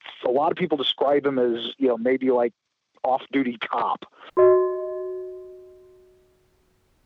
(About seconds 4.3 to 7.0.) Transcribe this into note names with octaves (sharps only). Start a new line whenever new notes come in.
F#4 G4 D#5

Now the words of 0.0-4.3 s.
a lot of people describe him as you know maybe like off-duty cop